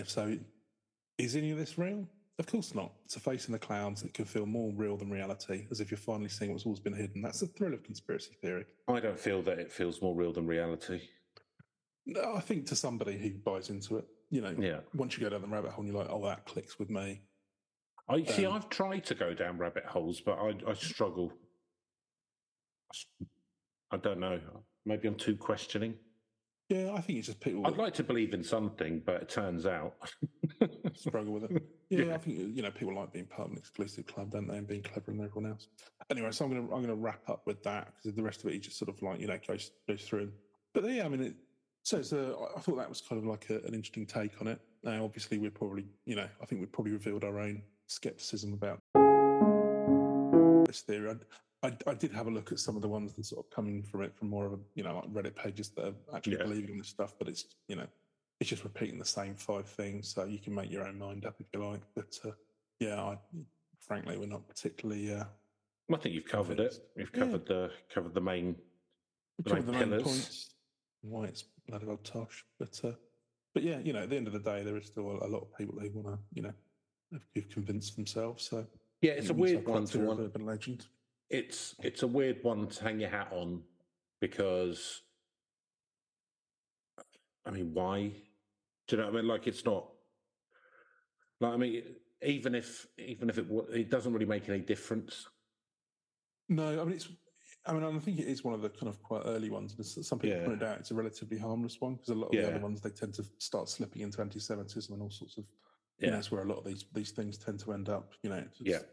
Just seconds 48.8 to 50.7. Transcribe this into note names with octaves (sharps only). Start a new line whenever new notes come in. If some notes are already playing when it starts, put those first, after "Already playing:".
C#3 G#4
G#3
C#3
E3